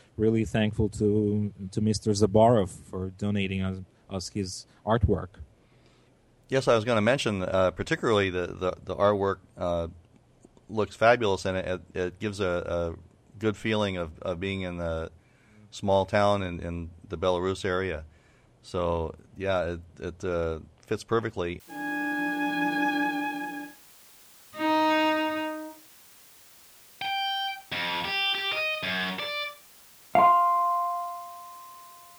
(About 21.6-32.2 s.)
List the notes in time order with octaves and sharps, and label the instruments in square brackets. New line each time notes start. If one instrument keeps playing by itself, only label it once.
[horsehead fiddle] D4 G#5
[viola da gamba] D#4
[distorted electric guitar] G5
F2
G4
G4
D#5
F#2
D5
[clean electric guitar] F5 C6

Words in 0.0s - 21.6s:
really thankful to to Mr. Zaborov for donating us, us his artwork. Yes, I was going to mention uh, particularly the the, the artwork uh, looks fabulous and it, it gives a, a, good feeling of, of being in the small town in, in the Belarus area. So yeah, it, it uh, fits perfectly.